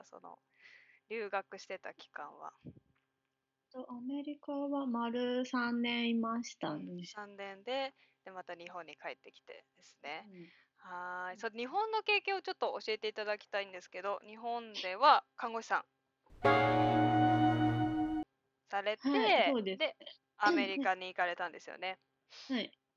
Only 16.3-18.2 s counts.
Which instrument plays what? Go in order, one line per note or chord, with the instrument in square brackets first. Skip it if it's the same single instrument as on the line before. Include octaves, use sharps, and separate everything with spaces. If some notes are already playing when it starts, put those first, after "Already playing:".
[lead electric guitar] A#2 [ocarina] D#4 [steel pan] G#4 C#5 F5 [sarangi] F#5